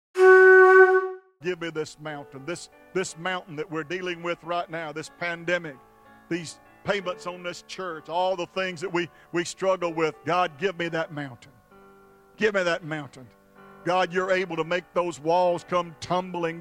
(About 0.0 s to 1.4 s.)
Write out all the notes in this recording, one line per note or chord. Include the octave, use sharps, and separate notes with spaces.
F#4